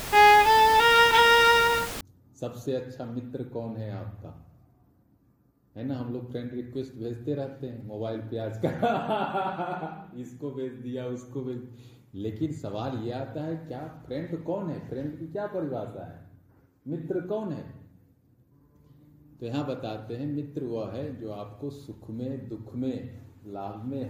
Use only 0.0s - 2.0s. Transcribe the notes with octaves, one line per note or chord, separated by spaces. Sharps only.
G#4
A4
A#4
A#4